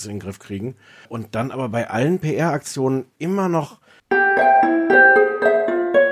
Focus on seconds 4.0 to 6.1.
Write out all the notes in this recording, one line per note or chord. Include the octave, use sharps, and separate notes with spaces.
G4
C5 E5 G5
E4
G4 C5
G#4
C5 E5
F4
C#5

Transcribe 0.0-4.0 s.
in den Griff kriegen. Und dann aber bei allen PR-Aktionen immer noch